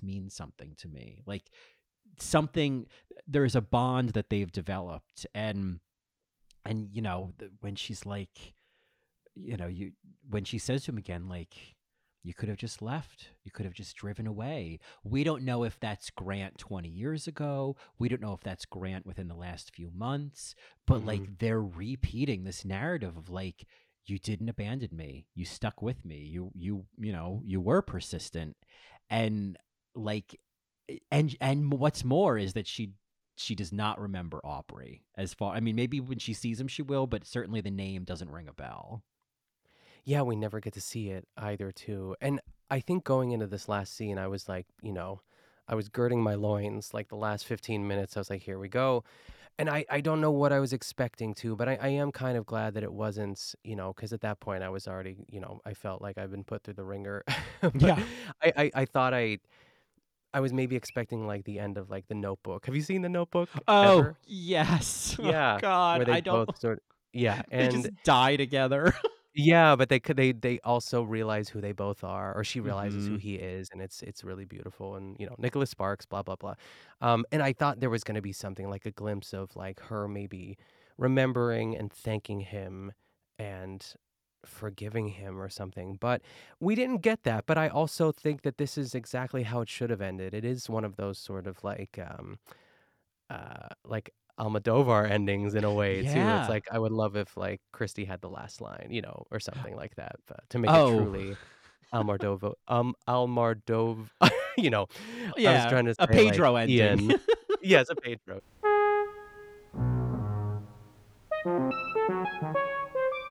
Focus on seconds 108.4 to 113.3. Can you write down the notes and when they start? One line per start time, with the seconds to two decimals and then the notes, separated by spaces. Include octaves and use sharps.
108.64 G#4
109.75 B1
110.17 G#2
111.31 D#5
111.45 F3
111.58 C3
111.71 E6
111.95 A4
112.09 F#3
112.25 G#5
112.42 D#3
112.54 C#5
112.95 C5
113.12 D6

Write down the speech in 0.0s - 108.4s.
means something to me. Like something there's a bond that they've developed. And and you know when she's like you know you when she says to him again like you could have just left. You could have just driven away. We don't know if that's grant 20 years ago. We don't know if that's grant within the last few months. But mm-hmm. like they're repeating this narrative of like you didn't abandon me. You stuck with me. You you you know you were persistent. And like eh, and and what's more is that she she does not remember Aubrey as far I mean maybe when she sees him she will but certainly the name doesn't ring a bell. Yeah, we never get to see it either, too. And I think going into this last scene, I was like, you know, I was girding my loins like the last 15 minutes. I was like, here we go. And I, I don't know what I was expecting to, but I, I am kind of glad that it wasn't, you know, because at that point I was already, you know, I felt like I've been put through the ringer. Yeah. I, I, I thought I, I was maybe expecting like the end of like the notebook. Have you seen the notebook? Oh, ever? yes. Oh, Yeah. God, where they I don't sort yeah. they And just die together. Yeah, but they could they they also realize who they both are, or she realizes who Mhm. he is, and it's it's really beautiful. And you know, Nicholas Sparks, blah blah blah. Um, and I thought there was going to be something like a glimpse of like her maybe remembering and thanking him and forgiving him or something. But we didn't get that. But I also think that this is exactly how it should have ended. It is one of those sort of like um, uh, like Almodovar endings in a way too. It's like I would love if like Kristy had the last line, you know, or something like that, but to make Oh. it truly Almodovar, um, Almardov, you know. yeah, I Yeah, was trying to a say, like, Pedro ending. Ian. yes, a Pedro.